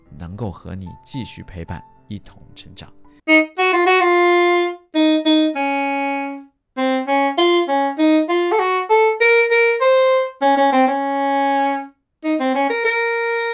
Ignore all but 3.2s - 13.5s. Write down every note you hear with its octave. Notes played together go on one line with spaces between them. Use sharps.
D#4
F#4
F4
F#4
F4
D#4
D#4
C#4
C4
C#4
F4
C#4
D#4
F4
A4
F#4
A4
A#4
A#4
C5
C#4
C#4
C4
C#4
D#4
C4
C#4
A#4
A#4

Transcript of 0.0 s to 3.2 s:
能够和你继续陪伴，一同成长。